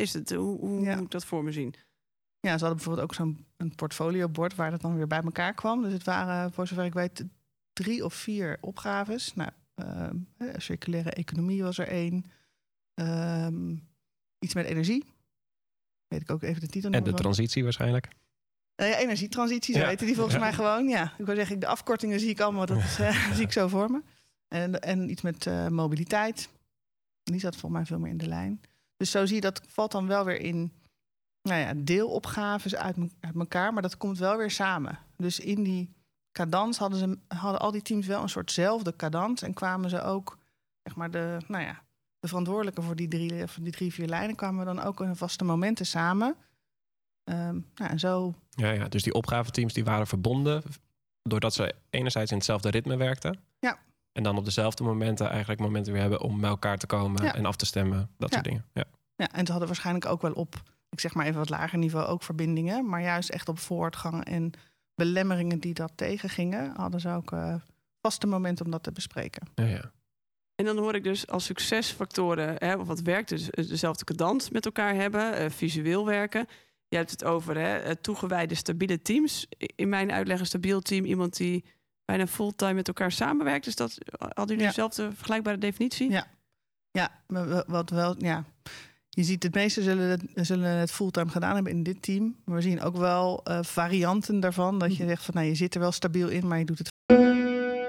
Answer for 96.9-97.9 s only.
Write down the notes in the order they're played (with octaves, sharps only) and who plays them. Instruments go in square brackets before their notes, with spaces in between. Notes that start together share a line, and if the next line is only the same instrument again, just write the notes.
[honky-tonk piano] B3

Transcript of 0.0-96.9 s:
Is het, hoe, hoe Ja. moet ik dat voor me zien? Ja, ze hadden bijvoorbeeld ook zo'n portfoliobord waar dat dan weer bij elkaar kwam. Dus het waren, voor zover ik weet, drie of vier opgaves. Nou, ehm, eh, circulaire economie was er één. Ehm, iets met energie. Weet ik ook even de titel En de transitie waarschijnlijk. Eh, ja, energietransitie, zo Ja. die volgens Ja. mij gewoon. Ja, ik wil zeggen, de afkortingen zie ik allemaal, dat is, eh, zie ik zo voor me. En, en iets met eh, mobiliteit. Die zat volgens mij veel meer in de lijn. Dus zo zie je, dat valt dan wel weer in nou ja, deelopgaves uit, uit elkaar, maar dat komt wel weer samen. Dus in die cadans hadden, ze, hadden al die teams wel een soortzelfde cadans en kwamen ze ook, zeg maar, de, nou ja, de verantwoordelijke voor die drie, voor die drie, vier lijnen kwamen dan ook in vaste momenten samen. Ehm, nou, en zo Ja, ja, dus die opgaveteams die waren verbonden doordat ze enerzijds in hetzelfde ritme werkten. Ja. En dan op dezelfde momenten eigenlijk momenten weer hebben om bij elkaar te komen Ja. en af te stemmen. Dat soort dingen. Ja. Ja, en ze hadden waarschijnlijk ook wel op, ik zeg maar even wat lager niveau, ook verbindingen. Maar juist echt op voortgang en belemmeringen die dat tegengingen, hadden ze ook eh, vaste momenten om dat te bespreken. Ja, ja. En dan hoor ik dus als succesfactoren, hè, of wat werkt, dus dezelfde cadans met elkaar hebben, eh, visueel werken. Je hebt het over hè, eh, toegewijde, stabiele teams. In mijn uitleg een stabiel team, iemand die bijna fulltime met elkaar samenwerkt. Dus dat hadden jullie Ja. dezelfde vergelijkbare definitie? Ja. Ja, wat wel, ja. Je ziet het meeste zullen het, zullen het fulltime gedaan hebben in dit team. Maar we zien ook wel eh, varianten daarvan. Dat je zegt van nou, je zit er wel stabiel in, maar je doet het